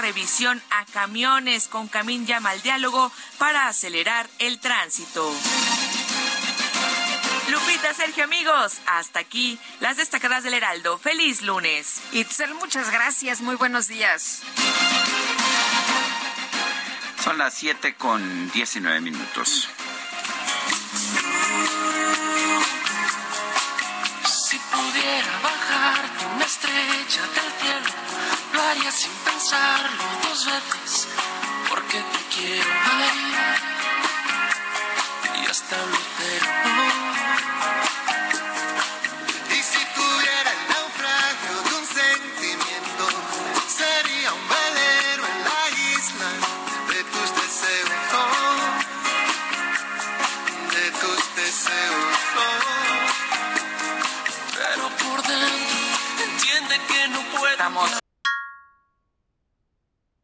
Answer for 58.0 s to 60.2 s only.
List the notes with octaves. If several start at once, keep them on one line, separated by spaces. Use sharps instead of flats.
C#6 F6 G#6 A#6